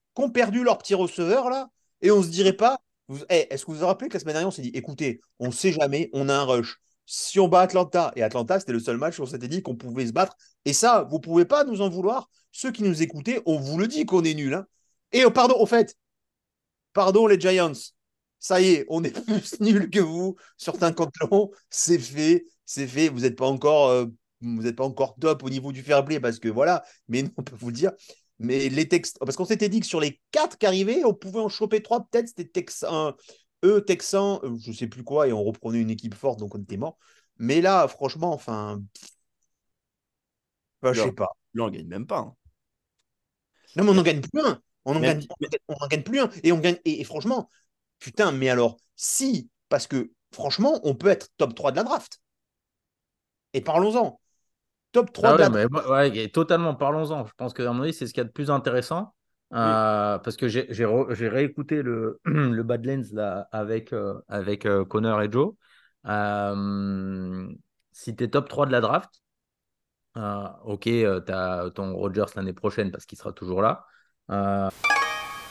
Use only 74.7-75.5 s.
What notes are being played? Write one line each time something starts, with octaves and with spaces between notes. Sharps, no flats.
D6
G#5
C#6
D#5